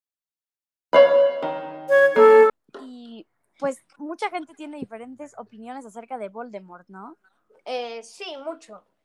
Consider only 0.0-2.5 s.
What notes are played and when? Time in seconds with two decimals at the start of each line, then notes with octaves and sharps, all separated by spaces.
0.93 C#5 F5 B5
1.42 D#3
1.89 C#5
2.16 A#3 A4